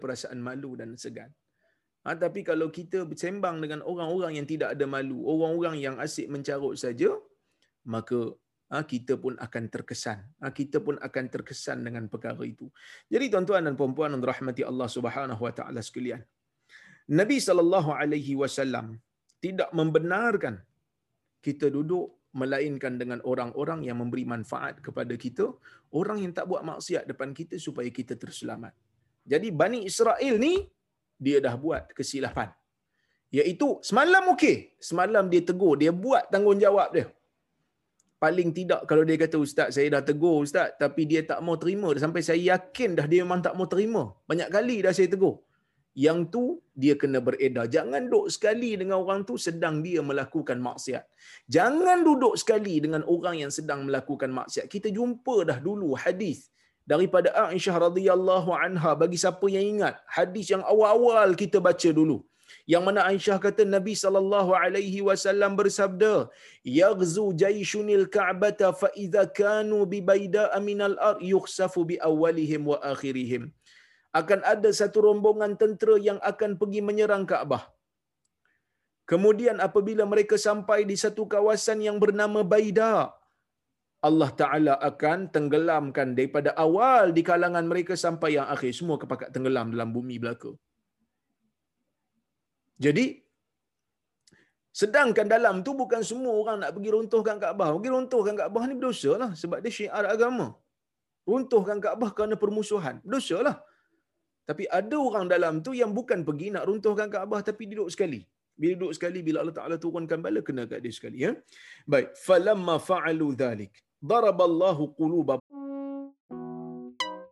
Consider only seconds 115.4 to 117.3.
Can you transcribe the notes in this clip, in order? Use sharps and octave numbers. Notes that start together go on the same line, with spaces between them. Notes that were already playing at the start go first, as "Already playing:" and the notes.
C#4
E3 B3 F#4
F#3 D#4 C5 B5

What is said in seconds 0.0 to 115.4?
perasaan malu dan segan. Ha, tapi kalau kita bersembang dengan orang-orang yang tidak ada malu, orang-orang yang asyik mencarut saja, maka ha, kita pun akan terkesan. Ha, kita pun akan terkesan dengan perkara itu. Jadi tuan-tuan dan puan-puan yang dirahmati Allah Subhanahu Wa Taala sekalian. Nabi sallallahu alaihi wasallam tidak membenarkan kita duduk melainkan dengan orang-orang yang memberi manfaat kepada kita, orang yang tak buat maksiat depan kita supaya kita terselamat. Jadi Bani Israel ni dia dah buat kesilapan. Iaitu semalam okey, semalam dia tegur, dia buat tanggungjawab dia. Paling tidak kalau dia kata ustaz saya dah tegur ustaz tapi dia tak mau terima sampai saya yakin dah dia memang tak mau terima. Banyak kali dah saya tegur yang tu dia kena beredar. Jangan duduk sekali dengan orang tu sedang dia melakukan maksiat. Jangan duduk sekali dengan orang yang sedang melakukan maksiat. Kita jumpa dah dulu hadis daripada Aisyah radhiyallahu anha bagi siapa yang ingat hadis yang awal-awal kita baca dulu yang mana Aisyah kata Nabi sallallahu alaihi wasallam bersabda yaghzu jayshunil ka'bata fa idza kanu bi bayda'a minal ard yukhsafu bi awwalihim wa akhirihim akan ada satu rombongan tentera yang akan pergi menyerang Kaabah. Kemudian apabila mereka sampai di satu kawasan yang bernama Baida, Allah Ta'ala akan tenggelamkan daripada awal di kalangan mereka sampai yang akhir. Semua kepakat tenggelam dalam bumi belaka. Jadi, sedangkan dalam tu bukan semua orang nak pergi runtuhkan Kaabah. Pergi runtuhkan Kaabah ni berdosa lah sebab dia syiar agama. Runtuhkan Kaabah kerana permusuhan. Berdosa lah. Tapi ada orang dalam tu yang bukan pergi nak runtuhkan Kaabah tapi duduk sekali. Bila duduk sekali bila Allah Taala turunkan bala kena kat dia sekali ya. Baik, falamma fa'alu dhalik. Daraballahu quluba